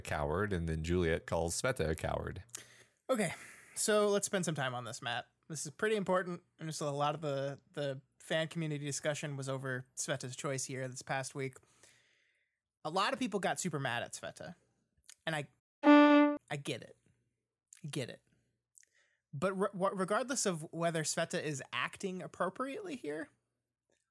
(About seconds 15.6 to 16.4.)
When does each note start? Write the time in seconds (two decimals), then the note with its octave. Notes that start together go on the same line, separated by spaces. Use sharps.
15.85 D4